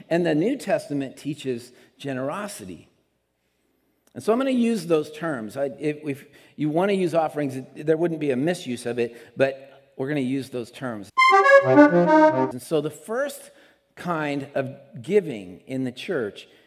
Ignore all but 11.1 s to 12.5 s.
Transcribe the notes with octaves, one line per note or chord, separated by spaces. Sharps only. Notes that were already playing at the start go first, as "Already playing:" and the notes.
C6
G4
C#5
C3
D4
F3
D#4
C3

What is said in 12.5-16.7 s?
And so the first kind of giving in the church